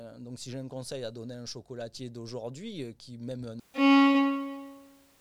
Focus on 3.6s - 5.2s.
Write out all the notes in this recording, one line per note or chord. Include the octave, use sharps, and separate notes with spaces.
C#4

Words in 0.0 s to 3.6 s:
donc si j'ai un conseil à donner à un chocolatier d'aujourd'hui, euh, qui même un